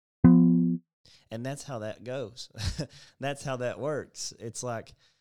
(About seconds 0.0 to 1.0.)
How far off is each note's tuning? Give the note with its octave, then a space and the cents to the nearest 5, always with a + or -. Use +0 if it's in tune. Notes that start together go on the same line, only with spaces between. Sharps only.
F3 +0 B3 +20